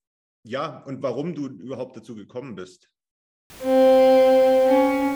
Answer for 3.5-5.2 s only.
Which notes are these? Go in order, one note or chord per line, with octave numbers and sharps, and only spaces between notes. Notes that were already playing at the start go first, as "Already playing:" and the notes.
C4
C#4